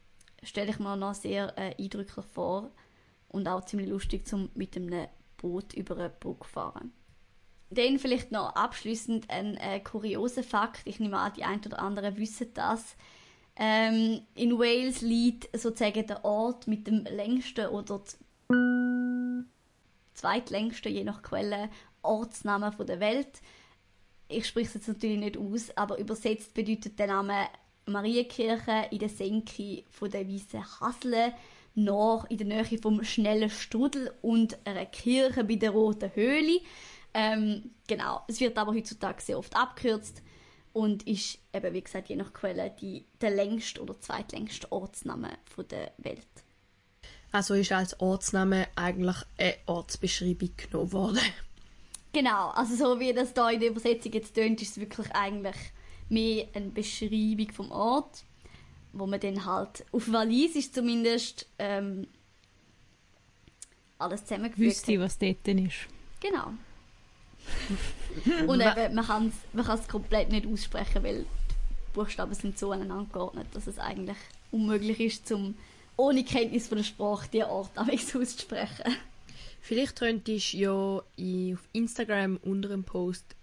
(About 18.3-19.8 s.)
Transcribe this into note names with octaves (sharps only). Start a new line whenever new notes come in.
B3 F#6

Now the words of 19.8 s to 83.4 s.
zweitlängsten, je nach Quelle, Ortsnamen der Welt. Ich spreche es jetzt natürlich nicht aus, aber übersetzt bedeutet der Name Marienkirche in der Senke von der Weißen Hasle, noch in der Nähe vom schnellen Strudel und einer Kirche bei der Roten Höhle. Ähm, genau, es wird aber heutzutage sehr oft abgekürzt und ist eben, wie gesagt, je nach Quelle die, der längste oder zweitlängste Ortsname von der Welt. Also ist als Ortsname eigentlich eine Ortsbeschreibung genommen worden. Genau, also so wie das da in der Übersetzung jetzt tönt, ist es wirklich eigentlich mehr eine Beschreibung vom Ort, wo man dann halt auf Walisisch zumindest ähm, alles zusammengefügt Wüsste, was dort ist. Genau. Und eben, man kann es komplett nicht aussprechen, weil die Buchstaben sind so aneinander geordnet, dass es eigentlich unmöglich ist, zum ohne Kenntnis von der Sprache die Ort auszusprechen. Vielleicht könntest du ja auf Instagram unter einem Post